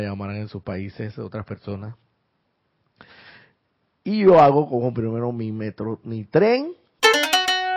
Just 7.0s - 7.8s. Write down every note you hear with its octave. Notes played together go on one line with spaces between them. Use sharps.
A4 C5
D4
D#4
F#4
F#4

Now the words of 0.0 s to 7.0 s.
llamarán en sus países otras personas. Y yo hago como primero mi metro, mi tren,